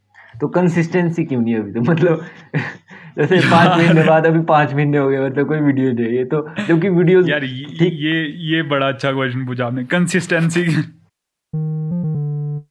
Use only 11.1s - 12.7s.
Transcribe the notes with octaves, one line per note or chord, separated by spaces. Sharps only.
D#3
F3
D#3
D3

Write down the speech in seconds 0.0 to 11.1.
तो कंसिस्टेंसी क्यों नहीं अभी तो? मतलब जैसे पाँच महीने बाद अभी पाँच महीने हो गए मतलब कोई वीडियो नहीं है ये तो। जबकि वीडियो यार ये ये ये बड़ा अच्छा क्वेश्चन पूछा आपने। कंसिस्टेंसी